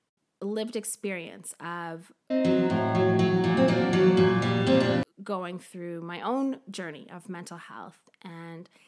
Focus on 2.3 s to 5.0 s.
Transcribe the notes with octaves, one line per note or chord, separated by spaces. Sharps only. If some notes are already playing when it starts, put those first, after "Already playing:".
Already playing: C4 D#4
F#3
A2
F#3
F#3
A#2
C4
F#3 A#3 D4
F#3
A#2
G3
A#2 C4
D4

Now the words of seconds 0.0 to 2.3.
lived experience of